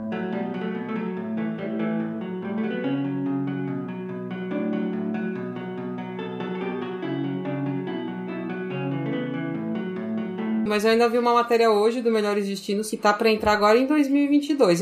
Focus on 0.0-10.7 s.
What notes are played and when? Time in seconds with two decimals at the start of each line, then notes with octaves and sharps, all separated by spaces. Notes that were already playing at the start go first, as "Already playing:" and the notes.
Already playing: A2
0.12 F#3 A3
0.32 B2 G3
0.54 F#3
0.61 A3
0.75 B2
0.89 A3
0.96 F#3
1.17 A2
1.37 E3 A3
1.58 A2 G3
1.79 E3 A3
2.00 A2
2.21 F#3
2.42 A2 G3
2.58 A3
2.64 F#3
2.70 B3
2.84 C#3 C#4
3.04 F#3
3.26 C#3
3.47 F#3
3.68 B2
3.88 F#3
4.09 B2
4.31 F#3
4.51 A2 D4
4.73 F#3
4.93 A2
5.14 F#3
5.35 B2
5.56 F#3
5.78 B2
5.98 F#3
6.19 B2 A4
6.40 F#3 A4
6.55 A4
6.61 B2 G4
6.81 F#3 F#4
7.02 C#3 E4
7.24 F#3
7.45 C#3 D4
7.66 F#3
7.87 B2 E4
8.08 F#3
8.28 B2 E4
8.50 F#3
8.70 C#3 C#4
8.91 E3
9.06 A3
9.12 C#3 B3
9.34 E3
9.55 A2
9.75 F#3
9.96 A2
10.18 F#3
10.38 A2 A3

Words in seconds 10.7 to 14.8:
Mas eu ainda vi uma matéria hoje do Melhores Destinos que tá pra entrar agora em 2022.